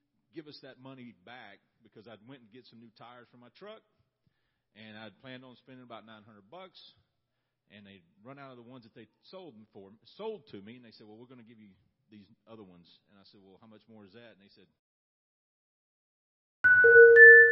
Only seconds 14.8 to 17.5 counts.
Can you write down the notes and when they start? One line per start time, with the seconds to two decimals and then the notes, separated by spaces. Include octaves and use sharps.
16.64 F#6
16.84 A#4
17.16 A6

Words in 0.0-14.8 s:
give us that money back because I'd went and get some new tires for my truck, and I'd planned on spending about 900 bucks, and they'd run out of the ones that they sold them for, sold to me, and they said, "Well, we're going to give you these other ones," and I said, "Well, how much more is that?" And they said,